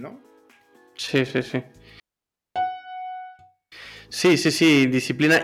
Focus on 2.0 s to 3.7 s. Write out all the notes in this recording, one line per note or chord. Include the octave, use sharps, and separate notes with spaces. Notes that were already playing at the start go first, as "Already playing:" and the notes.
F#5